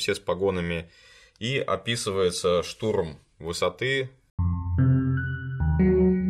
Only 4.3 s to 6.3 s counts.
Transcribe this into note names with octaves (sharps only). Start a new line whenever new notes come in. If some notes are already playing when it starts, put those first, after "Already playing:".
F2
C3
F#6
D#2
F#3